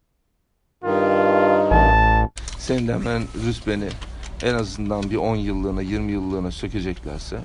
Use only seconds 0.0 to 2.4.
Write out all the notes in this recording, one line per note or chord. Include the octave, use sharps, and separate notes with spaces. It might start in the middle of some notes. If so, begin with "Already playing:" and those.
G2 D#3 F4
A1 A5